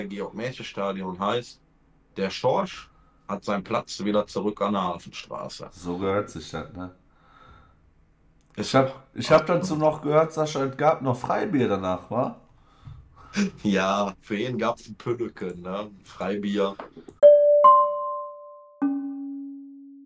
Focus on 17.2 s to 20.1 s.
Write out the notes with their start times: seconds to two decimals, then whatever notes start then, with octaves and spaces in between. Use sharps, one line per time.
17.23 D5
17.64 C6
18.82 C#4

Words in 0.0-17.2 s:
Georg-Mädchen-Stadion heißt, der Schorsch hat seinen Platz wieder zurück an der Hafenstraße. So gehört sich das, ne? Ich Ich hab, ich hab dazu noch gehört, Sascha, es gab noch Freibier danach, wa? Ja, für ihn gab es ein Pünneken, ne? Freibier,